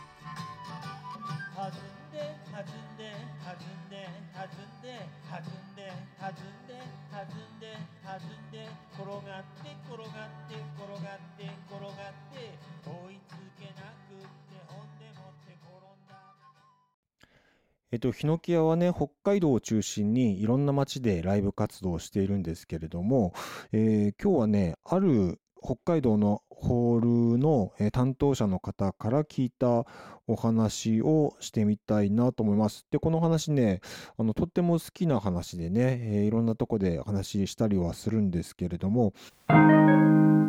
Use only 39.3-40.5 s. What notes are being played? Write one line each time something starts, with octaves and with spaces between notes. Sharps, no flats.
D#3 G#3 C4 D#4 F5
D#5
C#5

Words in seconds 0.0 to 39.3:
弾んで弾んで弾んで弾んで弾んで弾んで弾んで弾んで転がって転がって転がって転がって追いつけなくってほんでもって転んだ。えっと、ヒノキ屋はね、北海道を中心にいろんな街でライブ活動をしているんですけれども、えー今日はね、ある北海道のホールの担当者の方から聞いたお話をしてみたいなと思います。で、この話ね、あの、とっても好きな話でね、えーいろんなとこで話したりはするんですけれども、